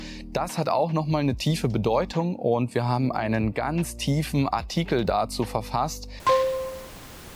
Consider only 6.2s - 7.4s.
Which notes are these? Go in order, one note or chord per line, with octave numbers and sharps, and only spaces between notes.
C5 C6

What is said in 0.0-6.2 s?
Das hat auch nochmal eine tiefe Bedeutung und wir haben einen ganz tiefen Artikel dazu verfasst.